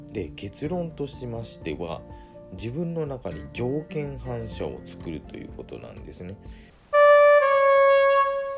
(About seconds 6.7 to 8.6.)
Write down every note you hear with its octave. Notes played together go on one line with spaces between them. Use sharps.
D5
C#5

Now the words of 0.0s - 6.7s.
で結論としましては自分の中に条件反射を作るということなんですね。